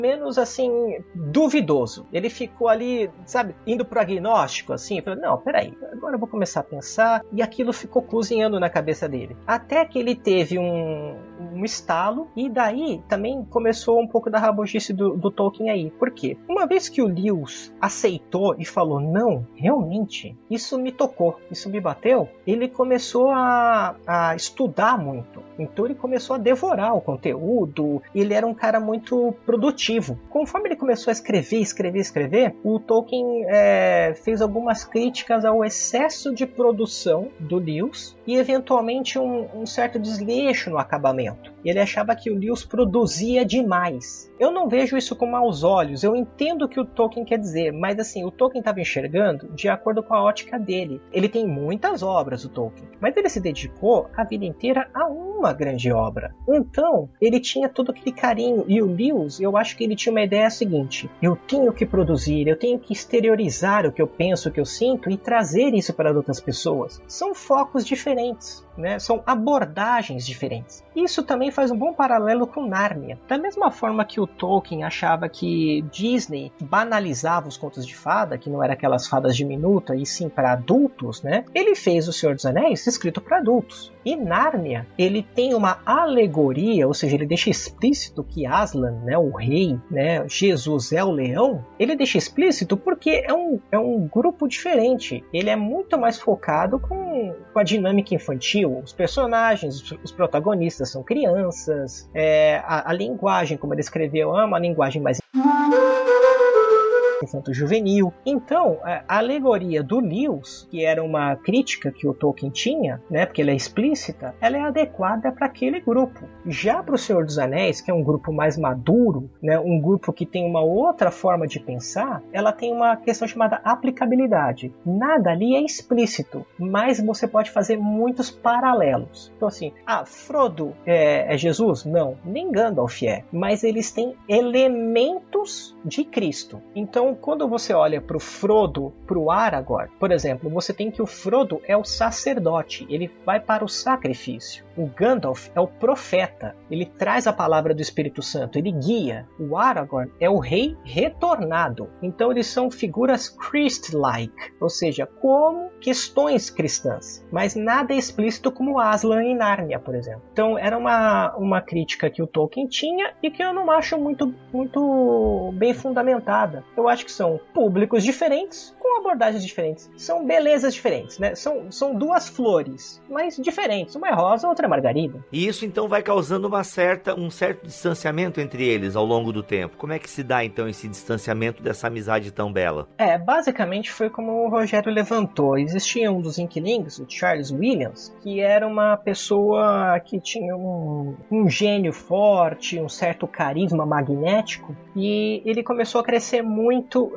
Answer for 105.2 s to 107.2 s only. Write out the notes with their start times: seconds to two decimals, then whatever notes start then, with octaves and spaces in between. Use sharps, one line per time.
105.34 C4
105.44 D4
105.71 B4
105.76 C5
106.06 B4
106.22 C5
106.38 B4
106.54 A4
106.69 A4
106.90 B4
107.02 B4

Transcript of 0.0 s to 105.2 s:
menos assim duvidoso. Ele ficou ali, sabe, indo pro agnóstico assim, falou: "Não, peraí, agora eu vou começar a pensar". E aquilo ficou cozinhando na cabeça dele. Até que ele teve um, um estalo e daí também começou um pouco da rabugice do, do Tolkien aí. Por quê? Uma vez que o Lewis aceitou e falou: "Não, realmente, isso me tocou, isso me bateu", ele começou a, a estudar muito. Então ele começou a devorar o conteúdo. Ele era um cara muito produtivo. Conforme ele começou a escrever, escrever, escrever, o Tolkien é, fez algumas críticas ao excesso de produção do Lewis e eventualmente um, um certo desleixo no acabamento. E ele achava que o Lewis produzia demais. Eu não vejo isso com maus olhos, eu entendo o que o Tolkien quer dizer, mas assim, o Tolkien estava enxergando de acordo com a ótica dele. Ele tem muitas obras, o Tolkien, mas ele se dedicou a vida inteira a uma grande obra. Então, ele tinha todo aquele carinho, e o Lewis, eu acho que ele tinha uma ideia seguinte: eu tenho que produzir, eu tenho que exteriorizar o que eu penso, o que eu sinto e trazer isso para outras pessoas. São focos diferentes, né? são abordagens diferentes. Isso também faz um bom paralelo com Nárnia. Da mesma forma que o Tolkien achava que Disney banalizava os contos de fada, que não era aquelas fadas diminutas, e sim para adultos, né? Ele fez O Senhor dos Anéis escrito para adultos. E Nárnia, ele tem uma alegoria, ou seja, ele deixa explícito que Aslan, né, o rei, né, Jesus é o leão. Ele deixa explícito porque é um, é um grupo diferente. Ele é muito mais focado com, com a dinâmica infantil. Os personagens, os protagonistas são crianças. É, a, a, linguagem, como ele escreveu, é uma linguagem mais